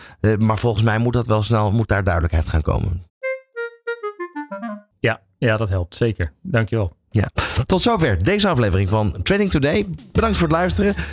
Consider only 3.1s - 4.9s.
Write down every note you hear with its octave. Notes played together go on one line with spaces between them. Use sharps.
C5
A#4
A#4
G#4
F4
D4
G3
A#3
G#3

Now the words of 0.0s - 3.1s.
Eh, maar volgens mij moet dat wel snel, moet daar duidelijkheid gaan komen.